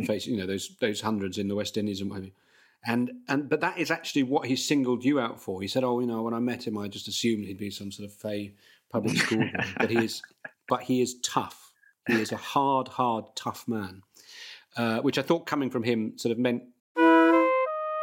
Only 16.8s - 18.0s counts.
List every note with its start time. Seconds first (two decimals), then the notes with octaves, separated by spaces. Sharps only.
16.97 E4 B4
17.32 C5
17.67 D#5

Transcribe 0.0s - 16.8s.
him face, you know those those hundreds in the West Indies and what have you. And and but that is actually what he singled you out for. He said, "Oh, you know, when I met him, I just assumed he'd be some sort of fey public school man, but he is, but he is tough. He is a hard, hard, tough man." Uh, which I thought coming from him sort of meant